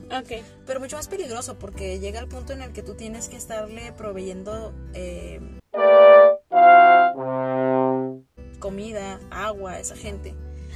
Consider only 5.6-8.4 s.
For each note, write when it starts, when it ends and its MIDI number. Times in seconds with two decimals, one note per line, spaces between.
5.75 6.29 57
5.75 6.29 58
5.75 6.29 67
5.75 6.29 71
5.75 6.29 74
6.53 7.08 53
6.53 7.08 60
6.53 7.08 64
6.53 7.08 66
6.53 7.08 77
7.15 8.14 48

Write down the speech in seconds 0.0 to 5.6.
Ok. Pero mucho más peligroso porque llega el punto en el que tú tienes que estarle proveyendo eh,